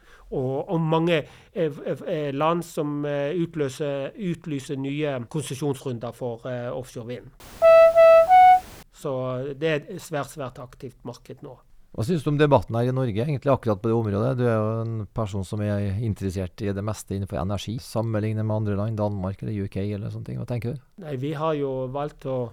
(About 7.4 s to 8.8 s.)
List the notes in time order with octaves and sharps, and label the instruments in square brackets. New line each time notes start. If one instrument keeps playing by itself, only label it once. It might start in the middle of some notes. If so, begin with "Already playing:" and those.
[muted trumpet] E5
E5
F#5